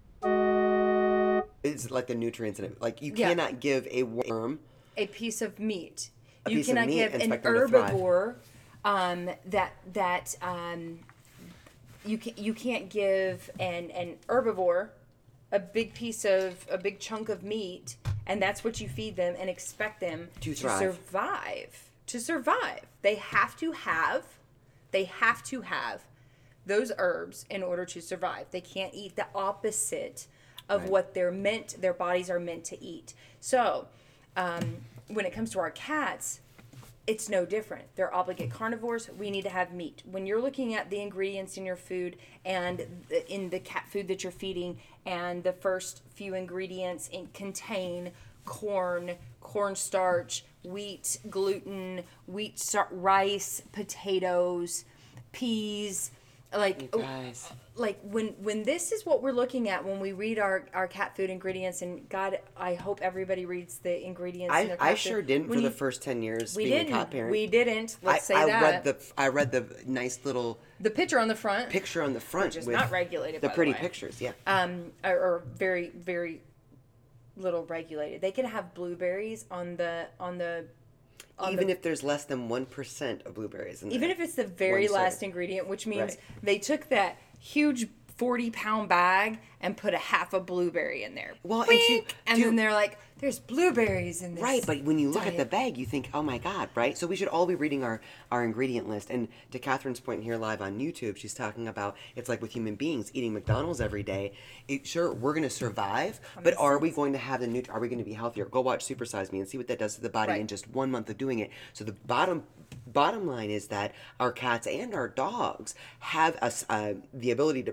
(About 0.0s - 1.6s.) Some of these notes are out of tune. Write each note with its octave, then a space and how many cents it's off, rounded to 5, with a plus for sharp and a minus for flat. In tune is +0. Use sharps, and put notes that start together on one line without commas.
G#3 +30 F#4 +10 D#5 +0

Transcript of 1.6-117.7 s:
It's like the nutrients in it. Like you Yeah. cannot give a worm. A piece of meat. You cannot meat give an herbivore um, that that um, you can you can't give an an herbivore a big piece of a big chunk of meat and that's what you feed them and expect them To thrive. survive to survive they have to have they have to have those herbs in order to survive they can't eat the opposite of Right. what they're meant their bodies are meant to eat so um, when it comes to our cats it's no different. They're obligate carnivores. We need to have meat. When you're looking at the ingredients in your food and in the cat food that you're feeding, and the first few ingredients in, contain corn, cornstarch, wheat, gluten, wheat, rice, potatoes, peas, like Guys. like when when this is what we're looking at when we read our our cat food ingredients and god i hope everybody reads the ingredients in I, their I sure didn't When for you- the first ten years we being didn't a cat parent. we didn't let's say I that read the I read the nice little the picture on the front picture on the front Which not regulated, The by the pretty way. pictures, yeah. um are, are very very little regulated they can have blueberries on the on the Even the, if there's less than one percent of blueberries in even there. if it's the very last ingredient which means Right. they took that huge 40 pound bag and put a half a blueberry in there Well, and to- and to- then they're like there's blueberries in this Right, but when you look at the bag, you think, "Oh my God!" Right? So we should all be reading our our ingredient list. And to Catherine's point here, live on YouTube, she's talking about it's like with human beings eating McDonald's every day. It, sure, we're going to survive, but are we going to have the nut? Are we going to be healthier? Go watch Super Size Me and see what that does to the body Right. in just one month of doing it. So the bottom bottom line is that our cats and our dogs have us uh, the ability to